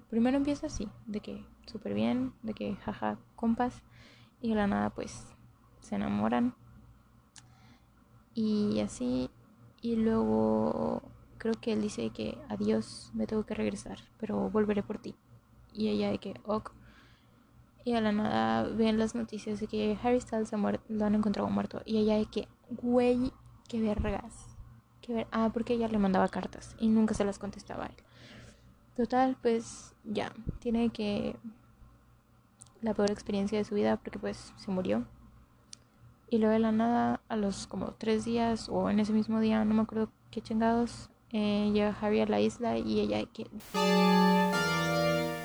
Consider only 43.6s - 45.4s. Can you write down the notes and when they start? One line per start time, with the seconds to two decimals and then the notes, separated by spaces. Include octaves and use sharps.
43.74 F#3 G#4 D5 A5
44.53 E2 A#4 D5 F5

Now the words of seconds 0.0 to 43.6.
Primero empieza así, de que súper bien, de que jaja, compas. Y de la nada, pues, se enamoran. Y así. Y luego creo que él dice que adiós, me tengo que regresar, pero volveré por ti. Y ella de que, ok. Y a la nada ven las noticias de que Harry Styles lo han encontrado muerto. Y ella de que, güey, qué vergas. Qué ver ah, porque ella le mandaba cartas y nunca se las contestaba a él. Total, pues ya, tiene que la peor experiencia de su vida porque pues se murió. Y luego de la nada, a los como tres días o en ese mismo día, no me acuerdo qué chingados, eh, llega Harry a la isla y ella de que,